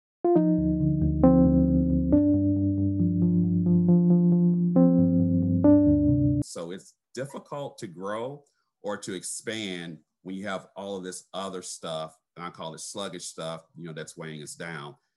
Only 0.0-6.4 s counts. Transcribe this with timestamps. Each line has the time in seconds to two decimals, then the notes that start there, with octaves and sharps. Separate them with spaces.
0.25 F4
0.36 F3 D#4
0.58 D2
0.80 D3
1.02 D2
1.24 F3 C4
1.46 D2
1.68 D2
1.90 D2
2.12 G2 D4
2.34 G2
2.56 G2
2.78 G2
3.00 F3
3.22 F3
3.44 G2
3.66 F3
3.89 F3
4.10 F3
4.32 F3
4.54 F3
4.76 F3 C4
4.98 G2
5.20 G2
5.43 G2
5.64 D2 D4
5.86 D2
6.08 C3